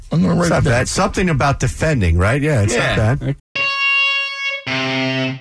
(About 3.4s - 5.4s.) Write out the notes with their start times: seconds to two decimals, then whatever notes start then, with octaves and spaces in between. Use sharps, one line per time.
3.56 C#5
4.67 C3